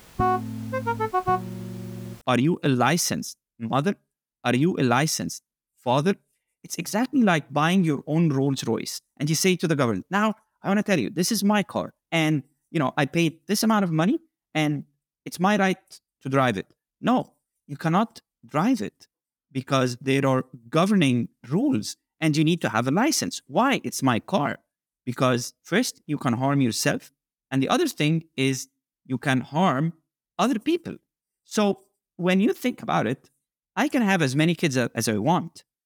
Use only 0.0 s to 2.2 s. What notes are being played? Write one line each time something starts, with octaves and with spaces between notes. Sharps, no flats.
A2 A3 C4 F#4
C5
A#4
A4
F#4
A#2 F#3 F#4